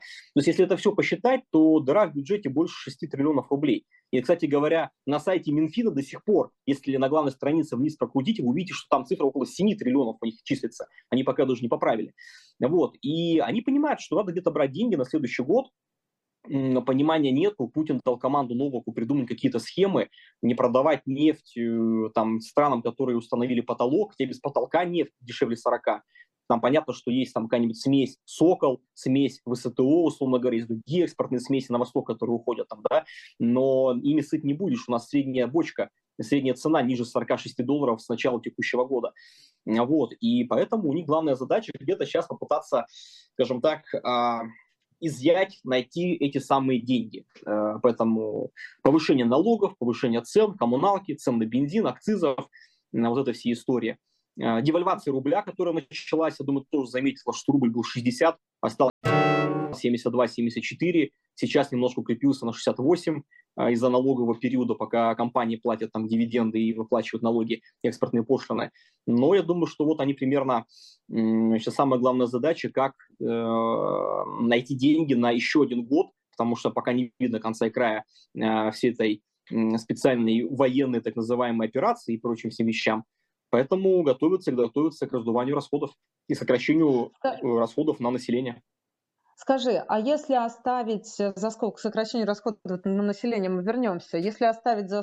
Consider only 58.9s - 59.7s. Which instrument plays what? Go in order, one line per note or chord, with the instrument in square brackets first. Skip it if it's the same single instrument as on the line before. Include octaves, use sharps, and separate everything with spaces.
[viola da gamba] D3 [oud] D#3 F#3 [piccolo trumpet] E5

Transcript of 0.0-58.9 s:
То есть если это все посчитать, то дыра в бюджете больше 6 триллионов рублей. И, кстати говоря, на сайте Минфина до сих пор, если на главной странице вниз прокрутите, вы увидите, что там цифра около 7 триллионов у них числится. Они пока даже не поправили. Вот. И они понимают, что надо где-то брать деньги на следующий год, понимания нету. Путин дал команду Новаку придумать какие-то схемы, не продавать нефть э, там, странам, которые установили потолок, где без потолка нефть дешевле 40. Там понятно, что есть там какая-нибудь смесь «Сокол», смесь ВСТО, условно говоря, есть другие экспортные смеси на восток, которые уходят там, да, но ими сыт не будешь. У нас средняя бочка, средняя цена ниже 46 долларов с начала текущего года. Вот, и поэтому у них главная задача где-то сейчас попытаться, скажем так, а, изъять, найти эти самые деньги. Э, поэтому повышение налогов, повышение цен, коммуналки, цен на бензин, акцизов, вот эта вся история. Э, девальвация рубля, которая началась, я думаю, тоже заметила, что рубль был 60, а стал